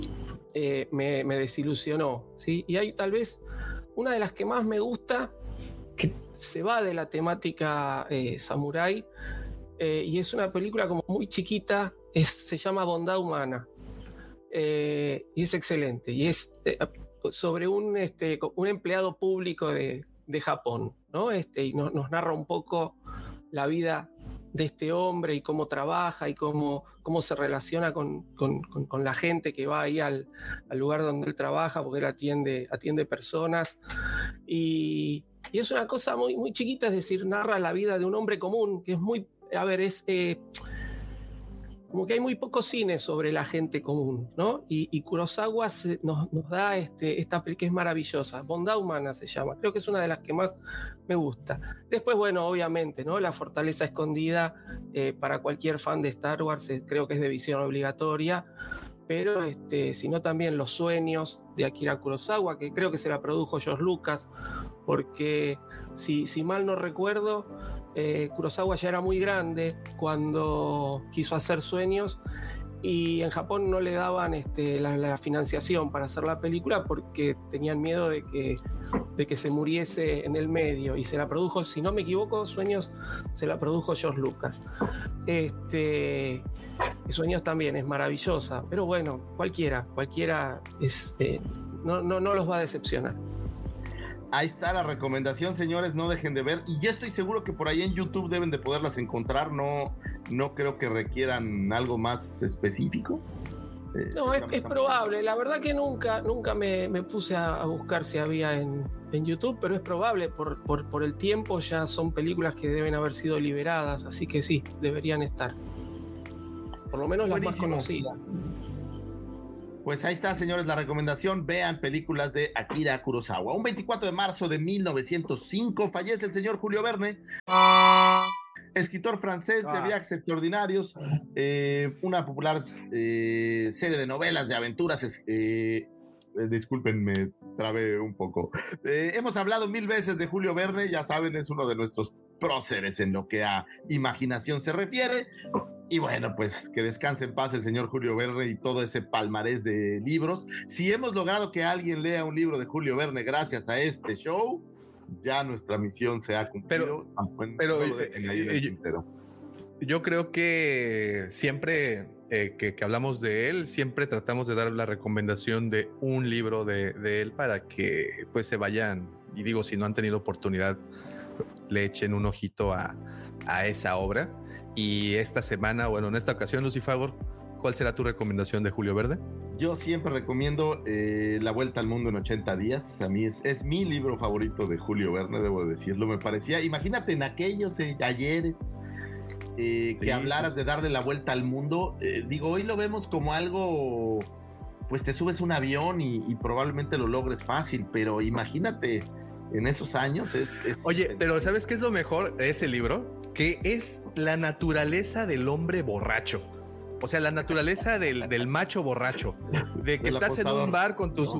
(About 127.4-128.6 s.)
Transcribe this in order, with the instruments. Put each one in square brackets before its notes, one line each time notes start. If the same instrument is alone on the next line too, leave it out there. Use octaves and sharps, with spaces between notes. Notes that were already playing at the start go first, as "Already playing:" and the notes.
[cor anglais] F#3 [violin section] B5 D6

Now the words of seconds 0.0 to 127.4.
eh, me, desilusionó, ¿sí? Y hay tal vez una de las que más me gusta, que se va de la temática eh, samurai, eh, y es una película como muy chiquita, se llama Bondad Humana. Eh, y es excelente. Y es sobre un, este, un empleado público de, de Japón, ¿no? Este, y no- nos narra un poco la vida de este hombre y cómo trabaja y cómo, cómo se relaciona con, con- con- con la gente que va ahí al, al lugar donde él trabaja, porque él atiende, atiende personas. Y, y es una cosa muy, muy chiquita, es decir, narra la vida de un hombre común, que es muy, a ver, es... eh, como que hay muy poco cine sobre la gente común, ¿no? Y, y Kurosawa nos, da este, esta película que es maravillosa, Bondad Humana se llama, creo que es una de las que más me gusta. Después, bueno, obviamente, ¿no? La Fortaleza Escondida, eh, para cualquier fan de Star Wars, eh, creo que es de visión obligatoria, pero este, sino también Los Sueños de Akira Kurosawa, que creo que se la produjo George Lucas, porque si mal no recuerdo, eh, Kurosawa ya era muy grande cuando quiso hacer Sueños y en Japón no le daban este, la, financiación para hacer la película porque tenían miedo de que, de que se muriese en el medio y se la produjo, si no me equivoco, Sueños se la produjo George Lucas. Este, Sueños también es maravillosa, pero bueno, cualquiera, cualquiera es, eh, no, no, no los va a decepcionar. Ahí está la recomendación, señores, no dejen de ver. Y yo estoy seguro que por ahí en YouTube deben de poderlas encontrar. No, no creo que requieran algo más específico. Eh, No, es, probable. La verdad que nunca, nunca me, me puse a, a buscar si había en, en YouTube, pero es probable. Por, por, por el tiempo ya son películas que deben haber sido liberadas, así que sí, deberían estar. Por lo menos las Buenísimo. más conocidas. Pues ahí está, señores, la recomendación. Vean películas de Akira Kurosawa. Un 24 de marzo de 1905 fallece el señor Julio Verne,